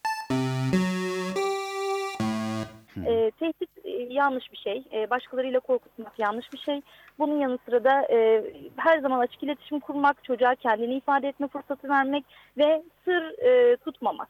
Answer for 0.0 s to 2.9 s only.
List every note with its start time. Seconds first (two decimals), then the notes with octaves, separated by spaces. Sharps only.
0.05 A5
0.30 C3
0.73 F#3
1.36 G4
2.20 A2